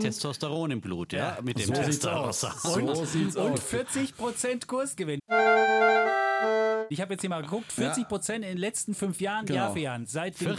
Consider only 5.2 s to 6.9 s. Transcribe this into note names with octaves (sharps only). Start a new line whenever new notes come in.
A3 F5
G5
F5
G5
A3
F5
G5
F5
G4 E5
A3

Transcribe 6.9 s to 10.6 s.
Ich habe jetzt hier mal geguckt, 40% in den letzten fünf Jahren, Genau. Jahr für Jahr, seit dem 40%.